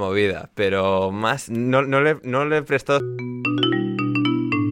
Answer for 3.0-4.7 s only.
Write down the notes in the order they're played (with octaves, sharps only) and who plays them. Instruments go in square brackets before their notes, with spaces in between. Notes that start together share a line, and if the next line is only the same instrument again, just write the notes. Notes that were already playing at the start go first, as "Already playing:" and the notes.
Already playing: [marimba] B2 F#4
B3
B2 D4
F#4
E4
G3
B2 D4
D4
B3 E4
A2 D4